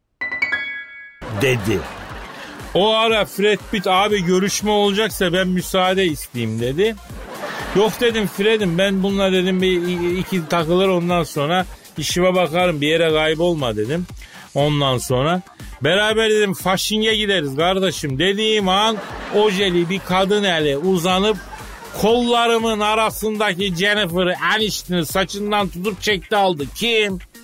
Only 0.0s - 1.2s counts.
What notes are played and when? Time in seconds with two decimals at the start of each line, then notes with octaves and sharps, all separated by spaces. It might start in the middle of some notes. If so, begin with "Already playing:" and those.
0.21 B6
0.32 B6
0.42 C#7
0.52 G#6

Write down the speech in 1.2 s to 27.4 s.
Dedi. O ara Fred Pitt abi görüşme olacaksa ben müsaade isteyeyim dedi. Yok dedim Fred'im ben bununla dedim bir iki takılır ondan sonra işime bakarım bir yere kaybolma dedim. Ondan sonra beraber dedim faşinge gideriz kardeşim dediğim an ojeli bir kadın eli uzanıp kollarımın arasındaki Jennifer Aniston'ı saçından tutup çekti aldı. Kim?